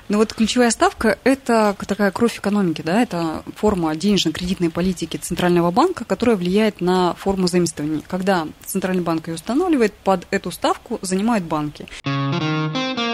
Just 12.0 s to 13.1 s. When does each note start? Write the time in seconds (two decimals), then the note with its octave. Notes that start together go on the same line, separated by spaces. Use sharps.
12.06 C#3
12.32 F3
12.41 D#3
12.75 C4
12.97 A#3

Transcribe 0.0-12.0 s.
Ну вот ключевая ставка– это такая кровь экономики, да, это форма денежно-кредитной политики Центрального банка, которая влияет на форму заимствований. Когда Центральный банк ее устанавливает, под эту ставку занимают банки.